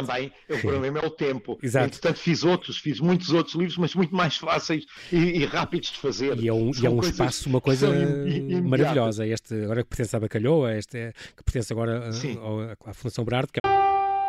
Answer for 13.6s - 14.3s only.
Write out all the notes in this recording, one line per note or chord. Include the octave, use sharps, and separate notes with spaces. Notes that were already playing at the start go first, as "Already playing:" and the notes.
G4 G5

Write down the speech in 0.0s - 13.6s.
também. O problema é o tempo. Exato. Entretanto, fiz outros, fiz muitos outros livros, mas muito mais fáceis e, e rápidos de fazer. E é um, e é um espaço, uma coisa maravilhosa. Este, agora que pertence à Bacalhoa, este, que pertence agora à, à Fundação Brardo, que